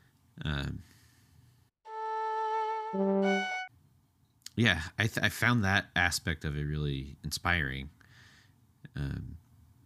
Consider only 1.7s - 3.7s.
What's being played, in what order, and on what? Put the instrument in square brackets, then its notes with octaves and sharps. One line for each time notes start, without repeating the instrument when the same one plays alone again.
[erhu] A4
[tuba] G3
[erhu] F#5